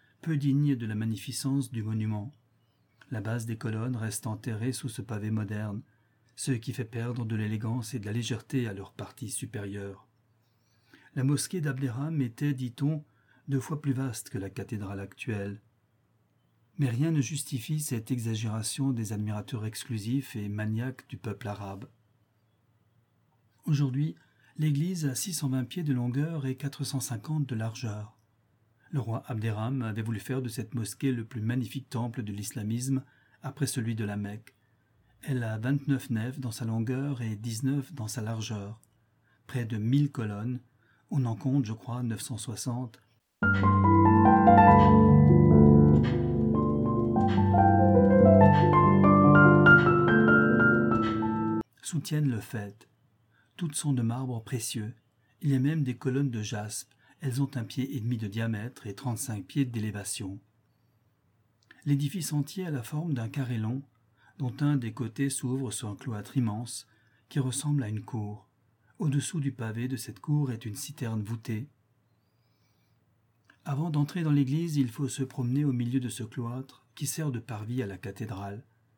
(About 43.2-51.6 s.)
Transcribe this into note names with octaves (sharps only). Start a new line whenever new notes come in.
G2 F6
G2 C6
E3 B5
A3 A5
G2 G5
G2 F5
A5
D2 B5
A3
D3
F3
D2
A3
B2
F4
A3
D4 C6
B2
C6
F4
G2 G5
G2 A5
F5
E3 G5
G3 C5
B4
G2
C5
G2 E5
D3 A5
F4
C6
G3
D4 D6
D3
F6
F4
B2 F6
F4 E6
A3 G6
D4 F6
B2
F6
F4
A2 E6
A2
A5
E3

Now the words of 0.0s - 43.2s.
peu digne de la magnificence du monument. La base des colonnes reste enterrée sous ce pavé moderne, ce qui fait perdre de l'élégance et de la légèreté à leur partie supérieure. La mosquée d'Abderraham était, dit-on, deux fois plus vaste que la cathédrale actuelle. Mais rien ne justifie cette exagération des admirateurs exclusifs et maniaques du peuple arabe. Aujourd'hui, l'église a 620 pieds de longueur et 450 de largeur. Le roi Abderraham avait voulu faire de cette mosquée le plus magnifique temple de l'islamisme après celui de la Mecque. Elle a 29 nefs dans sa longueur et 19 dans sa largeur. Près de 1000 colonnes, on en compte, je crois, 960,